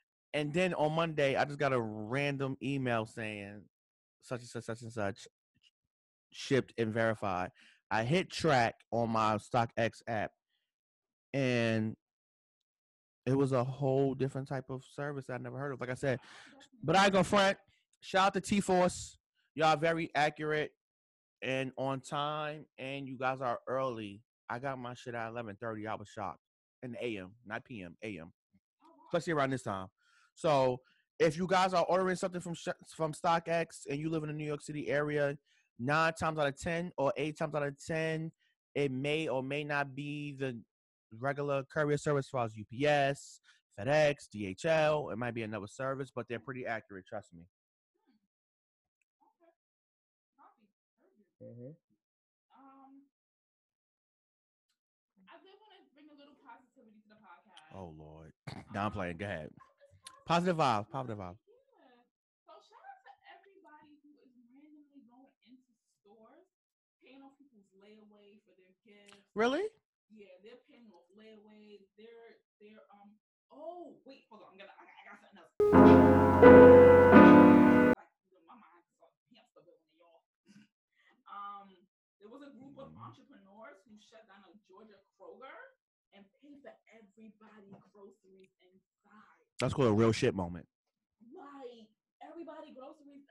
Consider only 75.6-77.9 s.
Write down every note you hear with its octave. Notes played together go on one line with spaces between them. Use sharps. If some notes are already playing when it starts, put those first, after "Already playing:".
Already playing: G#4
F#1 F2 F3 G#3
F#1 F2 F3 G#3 B4
G#2 F3 B3 D4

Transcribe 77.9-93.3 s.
Like my mind is on hamster wheel y'all. um, there was a group of entrepreneurs who shut down a Georgia Kroger and paid for everybody groceries inside. That's called a real shit moment. Like everybody groceries.